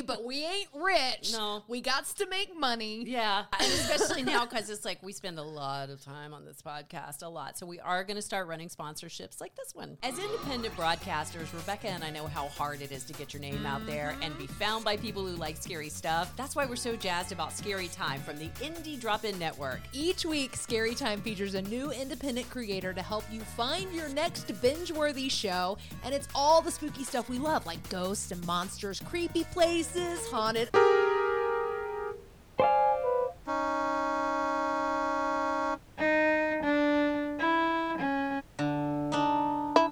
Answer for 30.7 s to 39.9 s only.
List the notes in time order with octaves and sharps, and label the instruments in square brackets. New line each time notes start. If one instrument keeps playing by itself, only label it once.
[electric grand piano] G4 G#4 A#4
[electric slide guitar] C5 D5 F5 [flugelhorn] G#5
[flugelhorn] B4
[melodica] C#4 D#4
[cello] D#4
D4
E4
C#4
[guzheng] D3
D4 D#4
[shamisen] E4